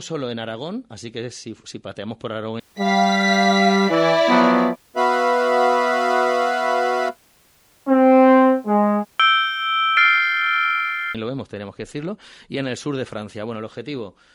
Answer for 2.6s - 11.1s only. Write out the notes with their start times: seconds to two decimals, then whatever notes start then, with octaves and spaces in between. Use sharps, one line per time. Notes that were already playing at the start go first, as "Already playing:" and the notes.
2.79 G3 F5 B6
3.89 E3 E4 D5
4.29 F3 F#3 B3
4.96 B3 F#4 B4 E5 F5 B5
7.88 C4
8.66 G#3
9.20 E6 G6 D7 G7
9.97 F6 A6 C7 D7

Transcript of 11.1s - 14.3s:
y lo vemos, tenemos que decirlo, y en el sur de Francia. Bueno, el objetivo,